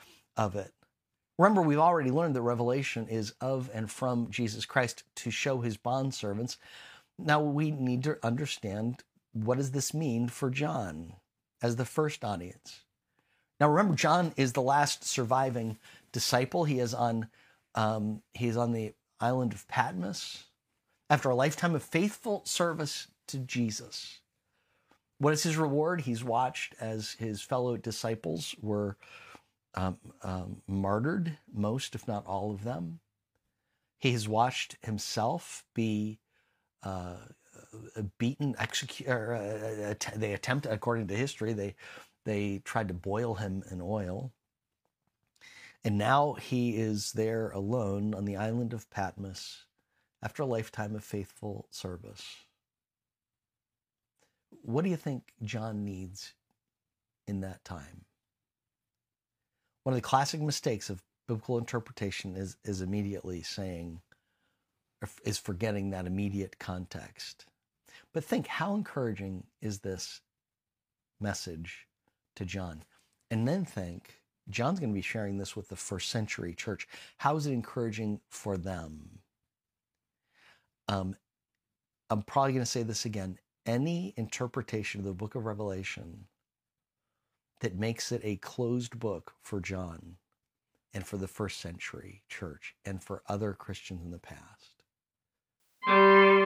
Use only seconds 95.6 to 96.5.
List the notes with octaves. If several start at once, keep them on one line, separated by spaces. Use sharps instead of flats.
G3 C6